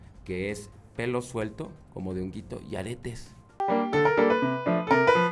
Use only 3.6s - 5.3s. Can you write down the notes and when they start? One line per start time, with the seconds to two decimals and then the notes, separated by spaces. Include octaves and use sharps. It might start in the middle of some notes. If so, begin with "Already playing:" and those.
Already playing: G4
3.68 G3 A#3 D4
3.92 D3 A4
4.05 A#4
4.17 G3 A#3 D4 A4
4.30 B4
4.42 C3
4.66 F3 A3 D4
4.87 A4
4.91 C3 A#4
5.07 B4
5.15 F3